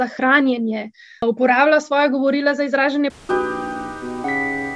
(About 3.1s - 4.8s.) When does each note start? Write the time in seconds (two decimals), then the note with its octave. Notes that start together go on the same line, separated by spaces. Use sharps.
3.29 A#1 D#4 F#4 G4 B4
4.02 B2
4.24 C#3 F#5 B6